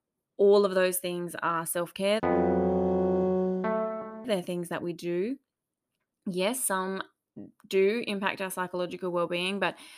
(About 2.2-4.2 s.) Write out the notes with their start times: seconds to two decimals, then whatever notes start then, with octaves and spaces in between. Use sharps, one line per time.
2.23 F2 F#3 B3
3.64 A3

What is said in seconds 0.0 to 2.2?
All of those things are self care.